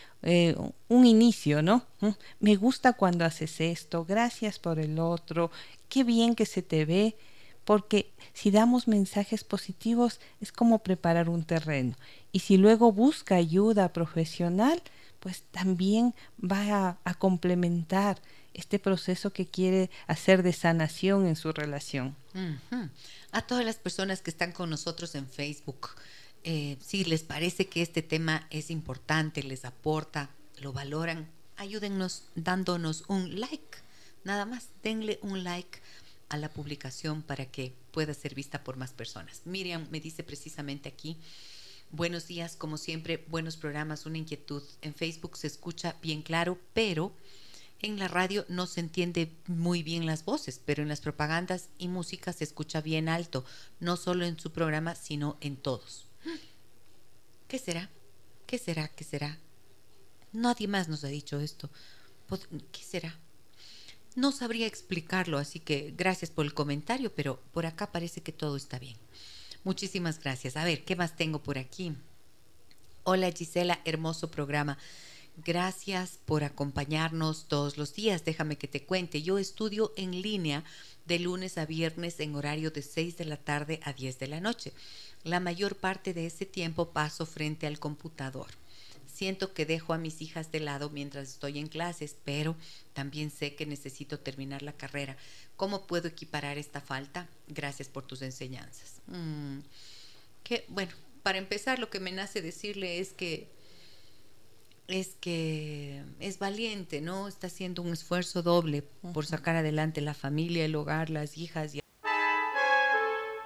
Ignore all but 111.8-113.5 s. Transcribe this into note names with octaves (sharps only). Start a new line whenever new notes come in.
D#4 G#4 A4 G#5 A5 B5
C#4 C5 C#5 G#5
A4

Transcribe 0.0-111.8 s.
eh, un inicio, ¿no? Me gusta cuando haces esto, gracias por el otro, qué bien que se te ve, porque si damos mensajes positivos es como preparar un terreno. Y si luego busca ayuda profesional, pues también va a, complementar este proceso que quiere hacer de sanación en su relación. A todas las personas que están con nosotros en Facebook, eh, si les parece que este tema es importante, les aporta, lo valoran, ayúdennos dándonos un like. Nada más, denle un like a la publicación para que pueda ser vista por más personas. Miriam me dice precisamente aquí, Buenos días, como siempre, buenos programas, una inquietud. En Facebook se escucha bien claro, pero en la radio no se entiende muy bien las voces, pero en las propagandas y música se escucha bien alto, no solo en su programa, sino en todos. ¿Qué será? ¿Qué será? ¿Qué será? Nadie más nos ha dicho esto. ¿Qué será? No sabría explicarlo, así que gracias por el comentario, pero por acá parece que todo está bien. Muchísimas gracias. A ver, ¿qué más tengo por aquí? Hola Gisela, hermoso programa. Gracias por acompañarnos todos los días. Déjame que te cuente. Yo estudio en línea de lunes a viernes en horario de 6 de la tarde a 10 de la noche. La mayor parte de ese tiempo paso frente al computador. Siento que dejo a mis hijas de lado mientras estoy en clases, pero también sé que necesito terminar la carrera. ¿Cómo puedo equiparar esta falta? Gracias por tus enseñanzas. Mm, que, bueno, para empezar, lo que me nace decirle es que es que es valiente, ¿no? Está haciendo un esfuerzo doble por sacar adelante la familia, el hogar, las hijas y